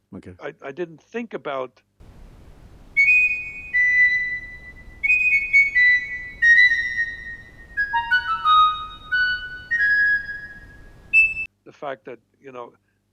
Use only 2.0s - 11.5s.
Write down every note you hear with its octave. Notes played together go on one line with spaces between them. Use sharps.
C#7
D#7
B6
C#7
D#7
D#7
C#7
C#7
B6
A#6
B6
A#6
G#6
A#5
F#6
E6
D#6
F#6
A#6
G#6
E7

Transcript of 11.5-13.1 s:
the fact that you know